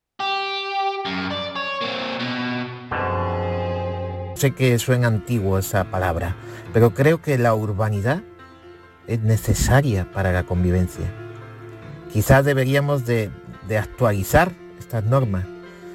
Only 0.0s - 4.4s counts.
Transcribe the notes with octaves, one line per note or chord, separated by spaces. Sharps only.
G4
F#2
D5
C#5
A#3 C4
B2
F#2 B2 D3 F3 C4 G#4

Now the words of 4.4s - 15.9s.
sé que suena antiguo esa palabra, pero creo que la urbanidad es necesaria para la convivencia. Quizás deberíamos de, de actualizar estas normas.